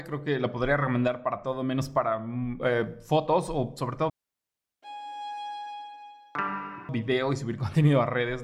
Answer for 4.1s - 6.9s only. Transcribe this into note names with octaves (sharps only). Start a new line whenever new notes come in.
G#5
D3 G3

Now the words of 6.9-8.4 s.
video y subir contenido a redes.